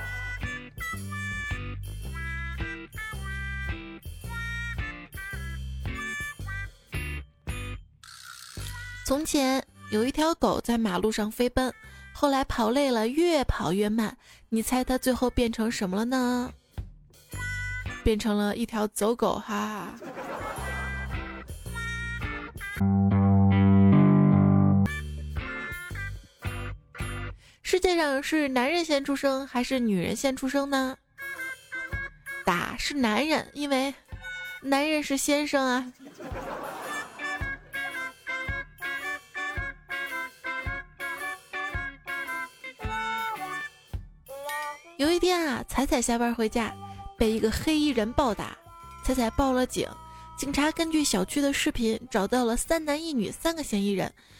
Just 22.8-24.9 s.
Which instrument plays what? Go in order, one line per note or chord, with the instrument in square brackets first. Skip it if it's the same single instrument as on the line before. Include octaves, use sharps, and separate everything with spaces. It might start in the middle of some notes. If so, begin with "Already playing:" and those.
Already playing: [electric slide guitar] G2
G2
G3
D3
G2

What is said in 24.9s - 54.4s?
世界上是男人先出生还是女人先出生呢？答是男人，因为男人是先生啊。有一天啊，彩彩下班回家，被一个黑衣人暴打，彩彩报了警。警察根据小区的视频找到了三男一女三个嫌疑人，